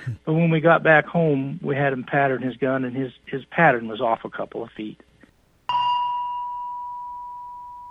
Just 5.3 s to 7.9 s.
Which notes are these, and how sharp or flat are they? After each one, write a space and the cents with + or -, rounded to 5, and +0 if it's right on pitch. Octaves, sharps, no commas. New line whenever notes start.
B5 -20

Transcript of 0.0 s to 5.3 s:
But when we got back home, we had him pattern his gun, and his his pattern was off a couple of feet,